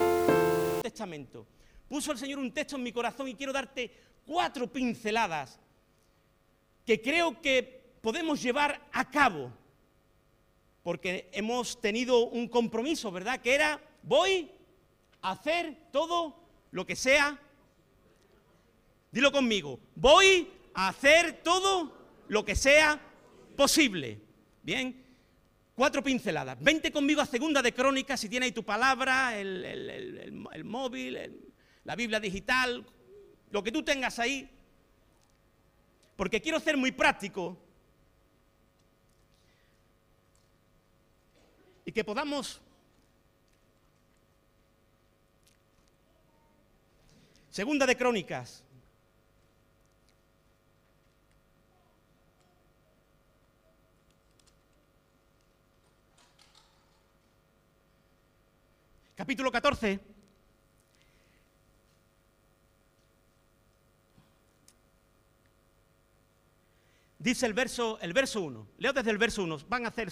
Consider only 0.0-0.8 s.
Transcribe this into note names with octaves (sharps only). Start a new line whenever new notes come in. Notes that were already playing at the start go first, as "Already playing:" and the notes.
Already playing: F2 F4 A4
E3 A4 C5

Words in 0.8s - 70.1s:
Testamento. Puso el Señor un texto en mi corazón y quiero darte cuatro pinceladas que creo que podemos llevar a cabo, porque hemos tenido un compromiso, ¿verdad? Que era, voy hacer todo lo que sea, dilo conmigo, voy a hacer todo lo que sea posible. Bien, cuatro pinceladas. Vente conmigo a Segunda de Crónicas, si tienes ahí tu palabra, el, móvil, la Biblia digital, lo que tú tengas ahí. Porque quiero ser muy práctico y que podamos Segunda de Crónicas, capítulo 14. Dice el verso, el verso 1, leo desde el verso 1, van a hacer